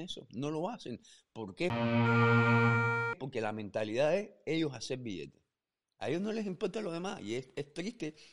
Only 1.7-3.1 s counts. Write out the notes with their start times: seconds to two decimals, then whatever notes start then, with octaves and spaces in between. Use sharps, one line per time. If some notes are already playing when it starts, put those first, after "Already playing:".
Already playing: A#2
2.05 A#4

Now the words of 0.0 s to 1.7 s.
eso, no lo hacen. ¿Por qué?